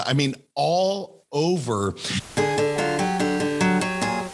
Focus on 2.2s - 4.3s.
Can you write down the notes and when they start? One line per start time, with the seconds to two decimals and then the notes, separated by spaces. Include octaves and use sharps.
2.37 D3 G#4
2.58 D3
2.78 F#3 F4
2.99 F#3 G4
3.19 D3 G4
3.40 D3
3.61 F#3
3.81 F#3
4.01 A#2 G#4